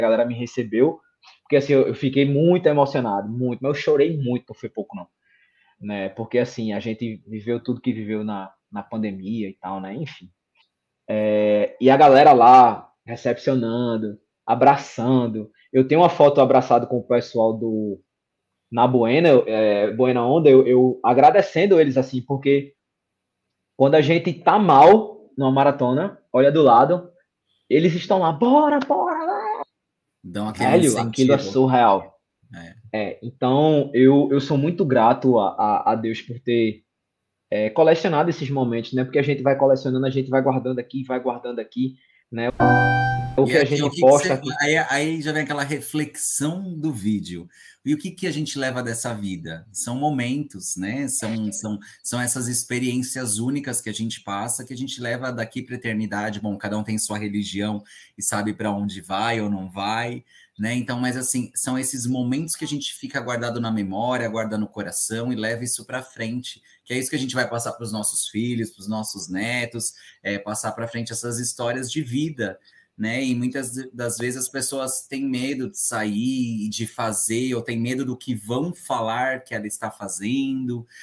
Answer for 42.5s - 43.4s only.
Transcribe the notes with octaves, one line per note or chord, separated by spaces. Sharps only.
B2 B3 D4 F4 G5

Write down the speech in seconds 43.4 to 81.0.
O e que a gente que posta. Que você, aí, aí, já vem aquela reflexão do vídeo. E o que, que a gente leva dessa vida? São momentos, né? São, são, são essas experiências únicas que a gente passa, que a gente leva daqui para a eternidade. Bom, cada um tem sua religião e sabe para onde vai ou não vai. Né? Então, mas assim, são esses momentos que a gente fica guardado na memória, guarda no coração e leva isso para frente, que é isso que a gente vai passar para os nossos filhos, para os nossos netos, é, passar para frente essas histórias de vida, né? E muitas das vezes as pessoas têm medo de sair, de fazer, ou têm medo do que vão falar que ela está fazendo,